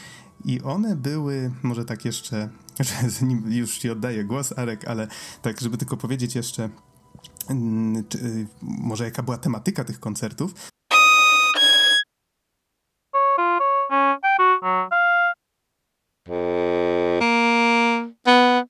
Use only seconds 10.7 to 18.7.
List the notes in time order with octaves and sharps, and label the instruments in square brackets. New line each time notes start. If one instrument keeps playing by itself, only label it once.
[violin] D#6
G#6
[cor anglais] C#5
F4
C#5
C#4
G5
F#4
F#3
F5
[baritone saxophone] F2
A#3
B3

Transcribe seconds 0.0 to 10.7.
I one były, może tak jeszcze, że nim już ci oddaję głos, Arek, ale tak, żeby tylko powiedzieć jeszcze, mm, czy, może jaka była tematyka tych koncertów.